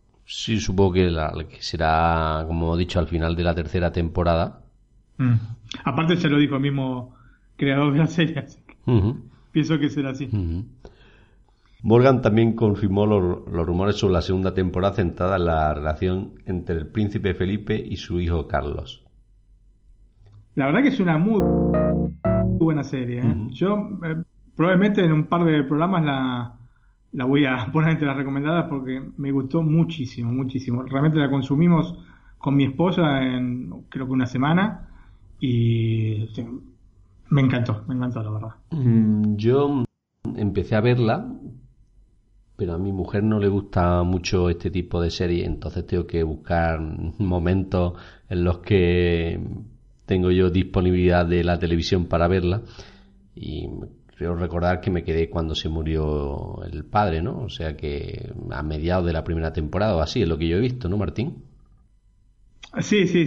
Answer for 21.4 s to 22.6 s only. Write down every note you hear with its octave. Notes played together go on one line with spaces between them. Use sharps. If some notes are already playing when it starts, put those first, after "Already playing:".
Already playing: D2 D3 F3 A#3
D#5
B1 A2 F#3 E5